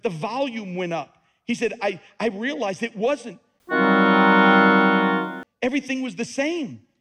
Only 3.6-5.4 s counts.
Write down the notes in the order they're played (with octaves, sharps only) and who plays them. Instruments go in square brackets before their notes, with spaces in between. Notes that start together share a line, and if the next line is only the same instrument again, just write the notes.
[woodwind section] D#3 F#3 G3 C4 F4 F#4